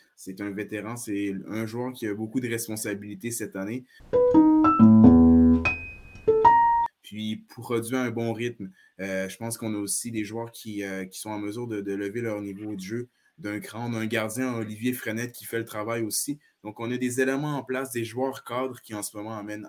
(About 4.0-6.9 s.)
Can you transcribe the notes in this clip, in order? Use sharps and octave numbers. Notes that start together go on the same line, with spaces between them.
B4
D#4
E6
A2
E2
D#7
A4
A#5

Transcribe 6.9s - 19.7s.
puis produit un bon rythme. Euh, je pense qu'on a aussi des joueurs qui, qui sont en mesure de, de, lever leur niveau de jeu d'un cran. On a un gardien, Olivier Frenette, qui fait le travail aussi. Donc, on a des éléments en place, des joueurs cadres qui en ce moment amènent